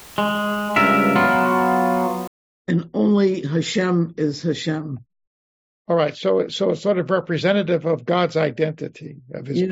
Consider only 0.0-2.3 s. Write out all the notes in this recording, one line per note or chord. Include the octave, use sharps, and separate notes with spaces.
G#3
C#2 G2 A#4 E5
F#3 B3 F4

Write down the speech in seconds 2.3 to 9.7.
and only Hashem is Hashem. All right. So, so it's sort of representative of God's identity, of his yeah.